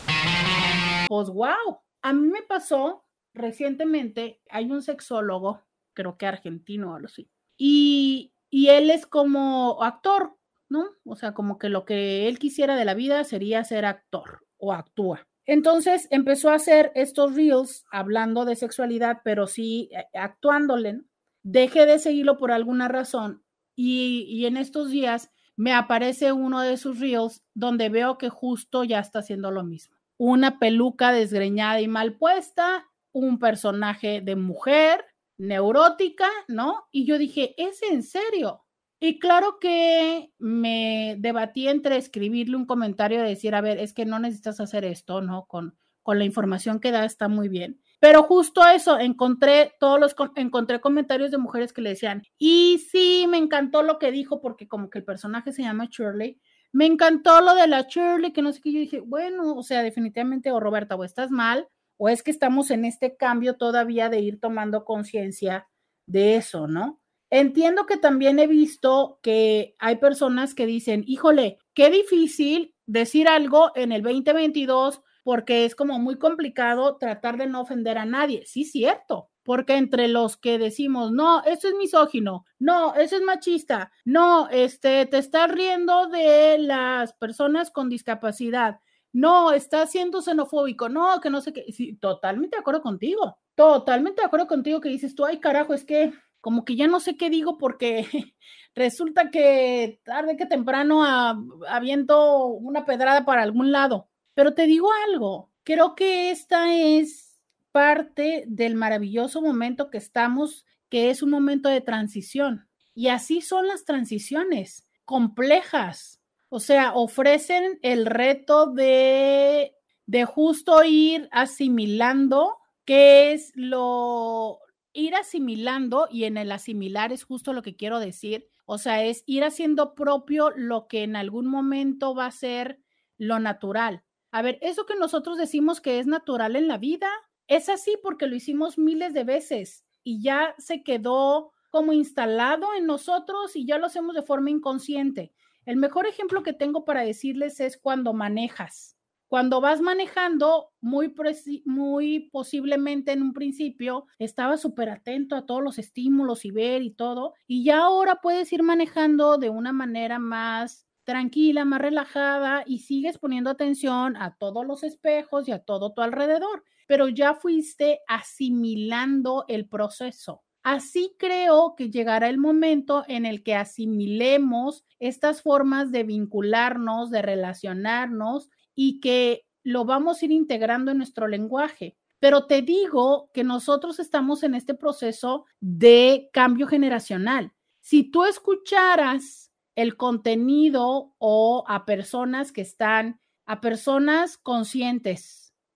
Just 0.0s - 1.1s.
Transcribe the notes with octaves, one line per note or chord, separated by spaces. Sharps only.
D#3
F3
F#3
F#3
F3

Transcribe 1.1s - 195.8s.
pues wow. A mí me pasó recientemente, hay un sexólogo, creo que argentino o algo así, y, y él es como actor, ¿no? O sea, como que lo que él quisiera de la vida sería ser actor o actúa. Entonces empezó a hacer estos reels hablando de sexualidad, pero sí eh, actuándole. Dejé de seguirlo por alguna razón y, y, en estos días me aparece uno de sus reels donde veo que justo ya está haciendo lo mismo. Una peluca desgreñada y mal puesta, un personaje de mujer neurótica, ¿no? Y yo dije, ¿es en serio? Y claro que me debatí entre escribirle un comentario y decir, a ver, es que no necesitas hacer esto, ¿no? Con, con la información que da está muy bien. Pero justo eso, encontré todos los, encontré comentarios de mujeres que le decían, y sí, me encantó lo que dijo, porque como que el personaje se llama Shirley, me encantó lo de la Shirley, que no sé qué, yo dije, bueno, o sea, definitivamente, o Roberta, o estás mal, o es que estamos en este cambio todavía de ir tomando conciencia de eso, ¿no? Entiendo que también he visto que hay personas que dicen, híjole, qué difícil decir algo en el 2022 porque es como muy complicado tratar de no ofender a nadie. Sí, cierto, porque entre los que decimos, no, eso es misógino, no, eso es machista, no, este, te estás riendo de las personas con discapacidad, no, estás siendo xenofóbico, no, que no sé qué, sí, totalmente de acuerdo contigo, totalmente de acuerdo contigo que dices tú, ay carajo, es que como que ya no sé qué digo porque resulta que tarde que temprano aviento una pedrada para algún lado. Pero te digo algo, creo que esta es parte del maravilloso momento que estamos, que es un momento de transición. Y así son las transiciones, complejas. O sea, ofrecen el reto de, de justo ir asimilando qué es lo, ir asimilando, y en el asimilar es justo lo que quiero decir, o sea, es ir haciendo propio lo que en algún momento va a ser lo natural. A ver, eso que nosotros decimos que es natural en la vida, es así porque lo hicimos miles de veces y ya se quedó como instalado en nosotros y ya lo hacemos de forma inconsciente. El mejor ejemplo que tengo para decirles es cuando manejas. Cuando vas manejando, muy, muy posiblemente en un principio estabas súper atento a todos los estímulos y ver y todo, y ya ahora puedes ir manejando de una manera más tranquila, más relajada y sigues poniendo atención a todos los espejos y a todo tu alrededor, pero ya fuiste asimilando el proceso. Así creo que llegará el momento en el que asimilemos estas formas de vincularnos, de relacionarnos y que lo vamos a ir integrando en nuestro lenguaje. Pero te digo que nosotros estamos en este proceso de cambio generacional. Si tú escucharas el contenido o a personas que están, a personas conscientes,